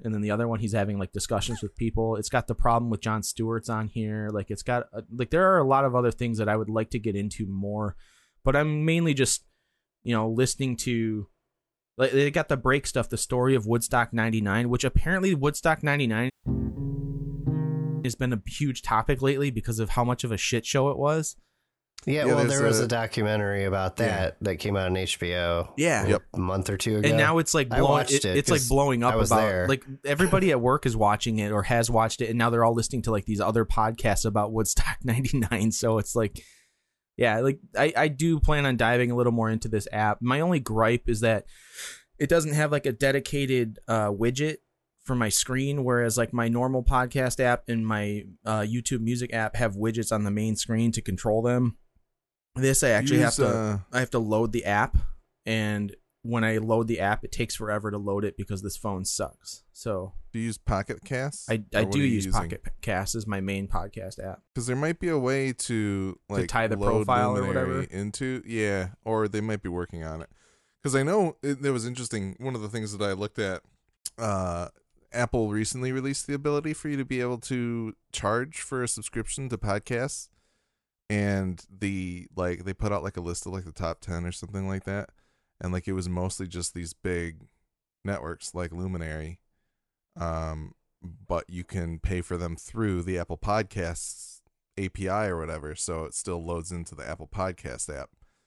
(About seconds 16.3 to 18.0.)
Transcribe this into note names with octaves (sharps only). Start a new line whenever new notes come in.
C2 F2 A2 C3
D#1 C#3
C3 D#3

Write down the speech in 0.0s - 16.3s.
And then the other one he's having like discussions with people. It's got the problem with Jon Stewart's on here. Like it's got uh, like there are a lot of other things that I would like to get into more, but I'm mainly just you know listening to Like they got the break stuff, the story of Woodstock '99, which apparently Woodstock '99